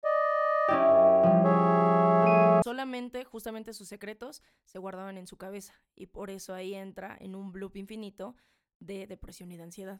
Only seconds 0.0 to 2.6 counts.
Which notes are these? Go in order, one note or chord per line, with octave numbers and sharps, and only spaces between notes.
D5 D#5
C#4 E4 G4
F#2
F3 G3
G#4 C#5 E5
A3 D#7